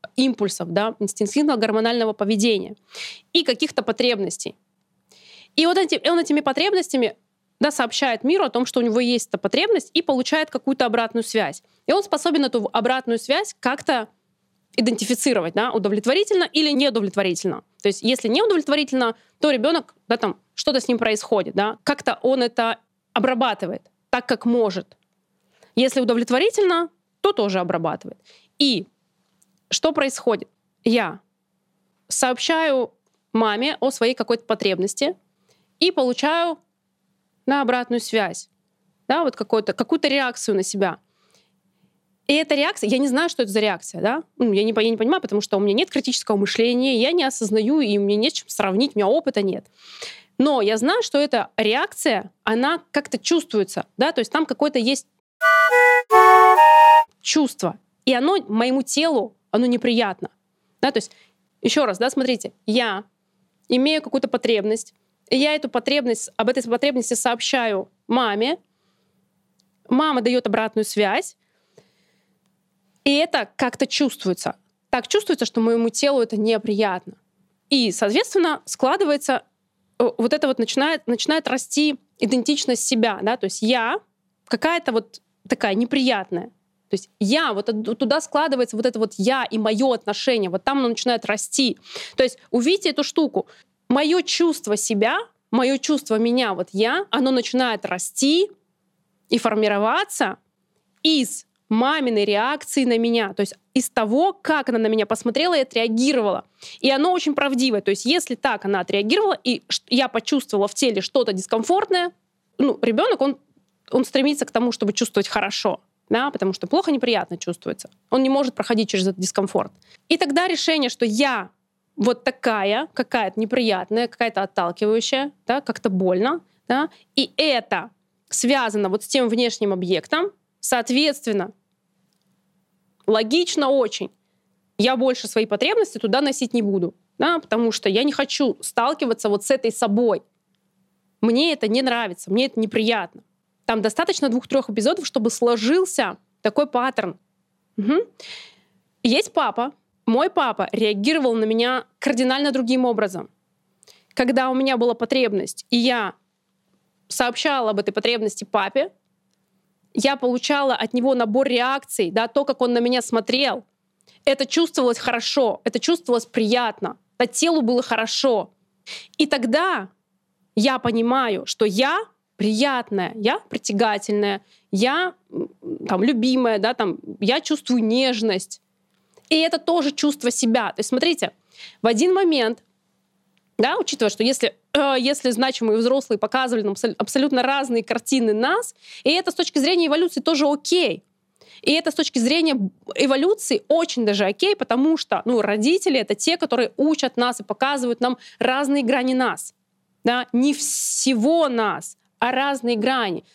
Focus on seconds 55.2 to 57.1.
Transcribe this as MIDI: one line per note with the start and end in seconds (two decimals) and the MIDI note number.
55.41 55.69 76
55.41 55.69 86
55.41 55.69 90
55.70 55.98 71
55.70 55.98 80
56.11 56.54 66
56.11 56.54 69
56.11 56.54 78
56.11 56.54 85
56.56 56.98 75
56.56 56.98 80
56.56 56.98 82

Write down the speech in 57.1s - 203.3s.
чувство, и оно моему телу, оно неприятно, да, то есть еще раз, да, смотрите, я имею какую-то потребность, я эту потребность, об этой потребности сообщаю маме, мама дает обратную связь, и это как-то чувствуется. Так чувствуется, что моему телу это неприятно. И, соответственно, складывается э, вот это вот начинает, начинает расти идентичность себя, да, то есть я какая-то вот такая неприятная. То есть я, вот туда складывается вот это вот я и мое отношение, вот там оно начинает расти. То есть увидите эту штуку. Мое чувство себя, мое чувство меня, вот я, оно начинает расти и формироваться из маминой реакции на меня, то есть из того, как она на меня посмотрела и отреагировала. И оно очень правдивое. То есть если так она отреагировала, и я почувствовала в теле что-то дискомфортное, ну, ребенок, он, он стремится к тому, чтобы чувствовать хорошо, да, потому что плохо неприятно чувствуется. Он не может проходить через этот дискомфорт. И тогда решение, что я вот такая, какая-то неприятная, какая-то отталкивающая, да, как-то больно, да, и это связано вот с тем внешним объектом, Соответственно, логично очень. Я больше свои потребности туда носить не буду, да, потому что я не хочу сталкиваться вот с этой собой. Мне это не нравится, мне это неприятно. Там достаточно двух-трех эпизодов, чтобы сложился такой паттерн. Угу. Есть папа. Мой папа реагировал на меня кардинально другим образом. Когда у меня была потребность, и я сообщала об этой потребности папе, я получала от него набор реакций, да, то, как он на меня смотрел. Это чувствовалось хорошо, это чувствовалось приятно, да, телу было хорошо. И тогда я понимаю, что я приятная, я притягательная, я там любимая, да, там, я чувствую нежность. И это тоже чувство себя. То есть смотрите, в один момент, да, учитывая, что если Э, если значимые взрослые показывали нам абсолютно разные картины нас, и это с точки зрения эволюции тоже окей. И это с точки зрения эволюции очень даже окей, потому что ну, родители— это те, которые учат нас и показывают нам разные грани нас. Да? Не всего нас, а разные грани.